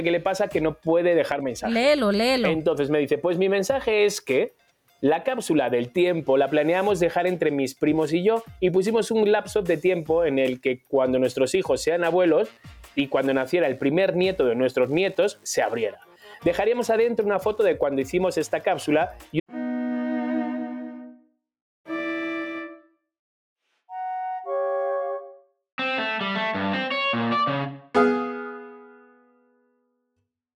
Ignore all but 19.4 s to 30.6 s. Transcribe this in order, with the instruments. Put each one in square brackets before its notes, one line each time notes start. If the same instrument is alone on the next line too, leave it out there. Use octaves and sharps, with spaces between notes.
[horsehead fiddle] B3 D#4
E4 D5
[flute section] F#5 A#5
G4 C#5 F5 C#6
[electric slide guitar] C4
A3
G3
A3
G2
C4
C#5
A#2
D5
C#3
[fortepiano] B3 G#4 F5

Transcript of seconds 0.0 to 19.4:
qué le pasa, que no puede dejar mensaje. Léelo, léelo. Entonces me dice, pues mi mensaje es que la cápsula del tiempo la planeamos dejar entre mis primos y yo y pusimos un lapso de tiempo en el que cuando nuestros hijos sean abuelos y cuando naciera el primer nieto de nuestros nietos se abriera. Dejaríamos adentro una foto de cuando hicimos esta cápsula y